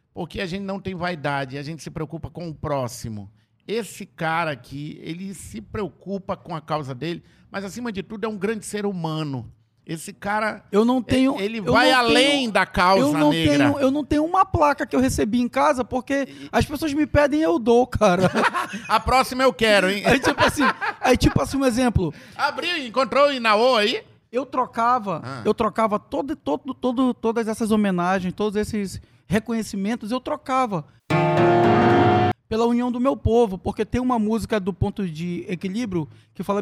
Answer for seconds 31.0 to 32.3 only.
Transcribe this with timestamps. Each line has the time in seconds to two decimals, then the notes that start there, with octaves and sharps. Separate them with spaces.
31.10 D#3 F3
31.37 A#2 F#3
31.63 G#2 A#3
31.74 B2
31.82 A#2
31.90 F#2
31.99 G#2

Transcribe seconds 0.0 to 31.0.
Porque a gente não tem vaidade, a gente se preocupa com o próximo. Esse cara aqui, ele se preocupa com a causa dele, mas acima de tudo é um grande ser humano. Esse cara, Eu não tenho. ele vai além tenho- da causa eu não negra. Tenho, eu não tenho uma placa que eu recebi em casa porque as pessoas me pedem e eu dou, cara. A próxima eu quero, hein? aí, tipo assim, aí, tipo assim, um exemplo. Abriu, encontrou o Inaô aí? Eu trocava, Ah. eu trocava todo, todo, todo, todas essas homenagens, todos esses reconhecimentos, eu trocava